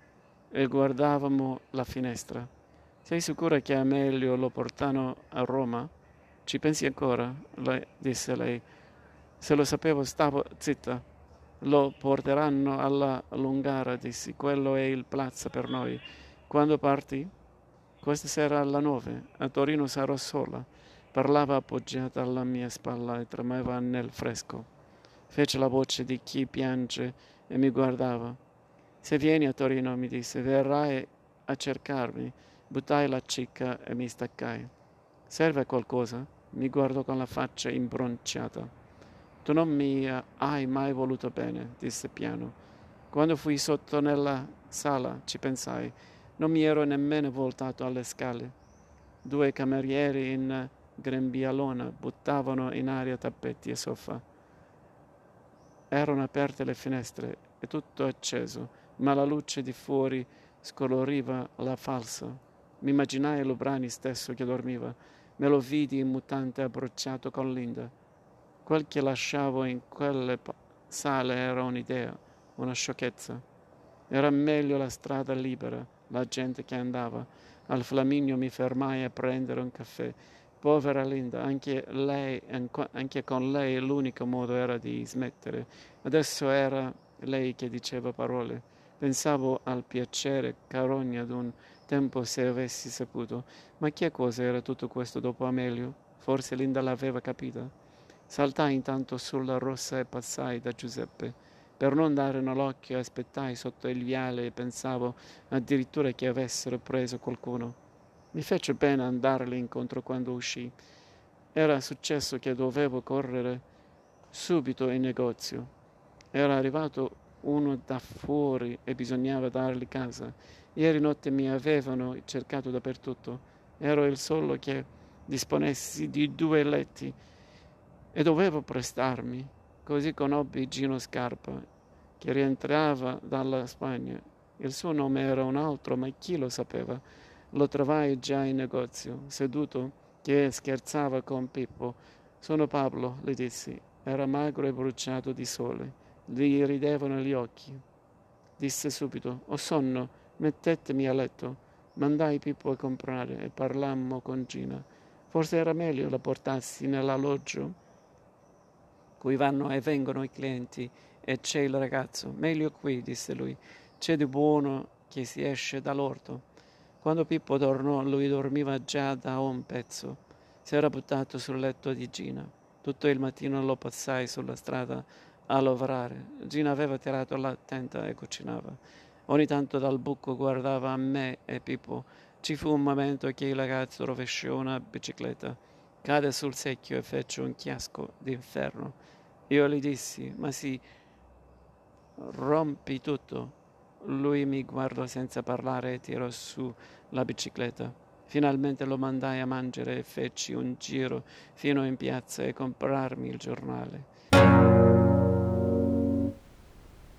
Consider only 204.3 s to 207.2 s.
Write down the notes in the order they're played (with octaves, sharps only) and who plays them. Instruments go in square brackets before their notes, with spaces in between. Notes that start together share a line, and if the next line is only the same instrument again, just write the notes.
[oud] F#2 A#2 C#4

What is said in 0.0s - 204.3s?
e guardavamo la finestra. Sei sicura che Amelio lo portano a Roma? Ci pensi ancora? Le, disse lei. Se lo sapevo stavo zitta. Lo porteranno alla Lungara, dissi. Quello è il plaza per noi. Quando parti? Questa sera alle nove. A Torino sarò sola. Parlava appoggiata alla mia spalla e tremava nel fresco. Fece la voce di chi piange e mi guardava. Se vieni a Torino, mi disse, verrai a cercarmi. Buttai la cicca e mi staccai. Serve qualcosa? Mi guardò con la faccia imbronciata. Tu non mi hai mai voluto bene, disse piano. Quando fui sotto nella sala ci pensai. Non mi ero nemmeno voltato alle scale. Due camerieri in grembialona buttavano in aria tappeti e sofà. Erano aperte le finestre e tutto acceso ma la luce di fuori scoloriva la falsa. Mi immaginai Lubrani stesso che dormiva. Me lo vidi in mutante abbracciato con Linda. Quel che lasciavo in quelle sale era un'idea, una sciocchezza. Era meglio la strada libera, la gente che andava. Al Flaminio mi fermai a prendere un caffè. Povera Linda, anche, lei, anche con lei l'unico modo era di smettere. Adesso era lei che diceva parole. Pensavo al piacere, carogna d'un tempo se avessi saputo. Ma che cosa era tutto questo dopo Amelio? Forse Linda l'aveva capita. Saltai intanto sulla rossa e passai da Giuseppe. Per non dare l'occhio aspettai sotto il viale e pensavo addirittura che avessero preso qualcuno. Mi fece pena andarle incontro quando uscì. Era successo che dovevo correre subito in negozio. Era arrivato uno da fuori e bisognava dargli casa. Ieri notte mi avevano cercato dappertutto. Ero il solo che disponessi di due letti e dovevo prestarmi. Così conobbi Gino Scarpa, che rientrava dalla Spagna. Il suo nome era un altro, ma chi lo sapeva? Lo trovai già in negozio, seduto, che scherzava con Pippo. Sono Pablo, le dissi. Era magro e bruciato di sole gli ridevano gli occhi. Disse subito, ho sonno, mettetemi a letto. Mandai Pippo a comprare e parlammo con Gina. Forse era meglio la portassi nell'alloggio cui vanno e vengono i clienti e c'è il ragazzo. Meglio qui, disse lui. C'è di buono che si esce dall'orto. Quando Pippo tornò, lui dormiva già da un pezzo. Si era buttato sul letto di Gina. Tutto il mattino lo passai sulla strada a lavorare. Gina aveva tirato la tenda e cucinava. Ogni tanto dal buco guardava a me e Pippo. Ci fu un momento che il ragazzo rovesciò una bicicletta, cade sul secchio e fece un chiasco d'inferno. Io gli dissi, ma sì, rompi tutto. Lui mi guardò senza parlare e tirò su la bicicletta. Finalmente lo mandai a mangiare e feci un giro fino in piazza e comprarmi il giornale.